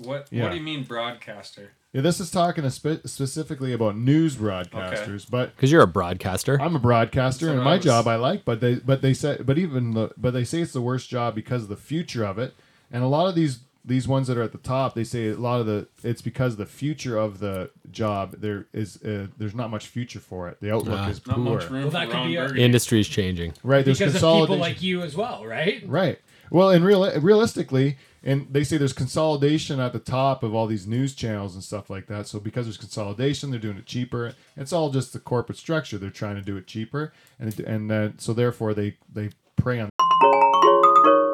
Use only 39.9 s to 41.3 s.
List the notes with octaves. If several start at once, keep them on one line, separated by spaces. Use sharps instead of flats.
C6
C6
C#4 G#4 C#5 A#5
G#5
A#5
C#6
F4 G#4 C#5 C6
D#6
D#6
D#4 A#4 C#5 C#6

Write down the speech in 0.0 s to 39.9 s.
What Yeah. What do you mean broadcaster? Yeah, this is talking spe- specifically about news broadcasters, but Because you're a broadcaster. I'm a broadcaster, So and my was- job I like. But they, but they say, but even the, but they say it's the worst job because of the future of it. And a lot of these these ones that are at the top, they say a lot of the it's because the future of the job there is uh, there's not much future for it. The outlook Ah. is Not poor. much room Well, for that could be a- Burgundy. Industry's changing. Right, there's Because of people like you as well, right? Right. Well, and real realistically, and they say there's consolidation at the top of all these news channels and stuff like that. So because there's consolidation, they're doing it cheaper. It's all just the corporate structure. They're trying to do it cheaper, and and uh, so therefore they they prey on